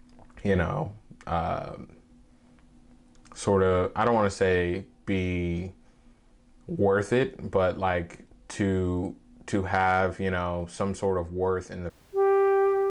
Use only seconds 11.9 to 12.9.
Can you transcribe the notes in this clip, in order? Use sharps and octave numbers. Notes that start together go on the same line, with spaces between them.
G4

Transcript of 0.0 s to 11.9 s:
you know, uh, sort of, I don't want to say be worth it, but like to to have you know some sort of worth in the